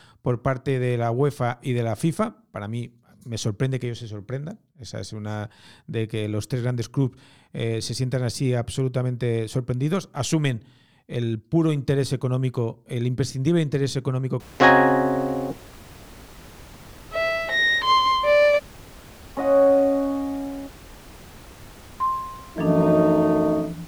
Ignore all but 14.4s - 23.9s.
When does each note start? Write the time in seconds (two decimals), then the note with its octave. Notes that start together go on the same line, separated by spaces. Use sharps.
14.60 C#3 C4 F#4 D#5 G#5 A#5
17.13 E5
17.51 A#6
17.84 C6
18.25 D5
19.37 C#4 D#5 F#5
22.00 C6
22.58 F#2 E3 F3 A3 D4 D#4